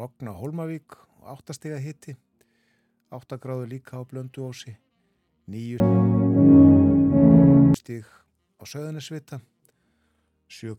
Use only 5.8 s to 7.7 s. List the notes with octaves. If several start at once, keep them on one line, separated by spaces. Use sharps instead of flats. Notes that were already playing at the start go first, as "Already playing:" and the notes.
Already playing: A2 F#3 A#3 C#4
F#2 D#3 G#3 C#4
D#2 C#3 E3 A3 C#4